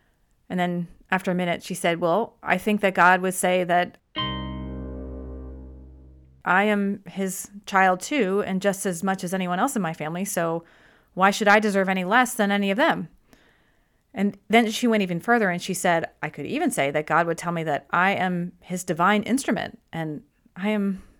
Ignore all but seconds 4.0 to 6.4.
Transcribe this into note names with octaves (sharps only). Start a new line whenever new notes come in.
C2 D#4 C6